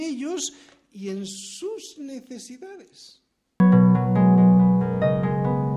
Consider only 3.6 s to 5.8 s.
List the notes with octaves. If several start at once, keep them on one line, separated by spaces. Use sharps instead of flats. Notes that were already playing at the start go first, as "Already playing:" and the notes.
Already playing: F#3 B3 C#5
B2
F#3
G#3
G#3
B3
F#2
C#3 D#5
G#3
B3